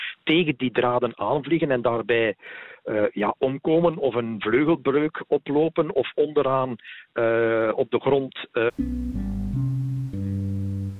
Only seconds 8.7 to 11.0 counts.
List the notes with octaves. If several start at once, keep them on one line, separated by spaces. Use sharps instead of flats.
B1 B3 C#4
G#1 G3
C3 C#4
G2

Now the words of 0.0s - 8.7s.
tegen die draden aanvliegen en daarbij uh, ja, omkomen of een vleugelbreuk oplopen of onderaan uh, op de grond